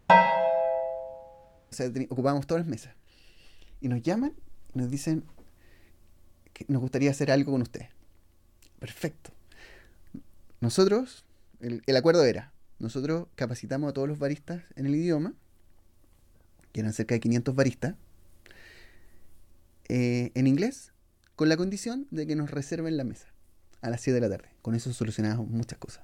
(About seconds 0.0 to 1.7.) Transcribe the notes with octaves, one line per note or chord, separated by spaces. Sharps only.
C5 E5 G#5 A#5